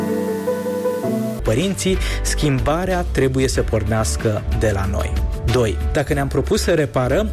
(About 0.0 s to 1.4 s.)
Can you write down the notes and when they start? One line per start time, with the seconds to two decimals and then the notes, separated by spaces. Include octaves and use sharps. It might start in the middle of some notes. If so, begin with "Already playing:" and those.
Already playing: G2 E3 A3 B4
0.09 A4
0.28 A4
0.47 B4
0.65 B4
0.85 B4
1.03 B2 A3 E5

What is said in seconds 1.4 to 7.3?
părinții, schimbarea trebuie să pornească de la noi. 2. Dacă ne-am propus să reparăm